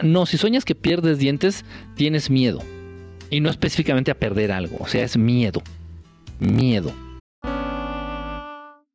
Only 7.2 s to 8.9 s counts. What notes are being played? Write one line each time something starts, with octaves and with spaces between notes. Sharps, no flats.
G#1 B3 C#4 D4